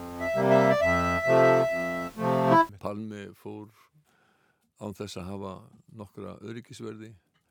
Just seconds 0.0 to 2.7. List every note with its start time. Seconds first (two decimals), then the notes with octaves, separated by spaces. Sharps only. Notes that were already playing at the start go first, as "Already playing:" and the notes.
Already playing: F2
0.20 E5
0.35 C3 G3 A#3
0.50 E5
0.69 D5
0.81 F2 E5
1.26 C3 F3 A3
1.70 F2
2.17 C3 F3 A3
2.51 E4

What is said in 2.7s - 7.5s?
Palmi fór án þess að hafa nokkra öryggisverði